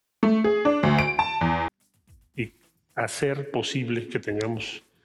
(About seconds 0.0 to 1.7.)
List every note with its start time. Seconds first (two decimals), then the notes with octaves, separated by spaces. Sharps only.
0.23 A3
0.44 G#4
0.65 D4
0.83 D2
0.99 D7
1.19 A5
1.41 E2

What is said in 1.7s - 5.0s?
y hacer posible que tengamos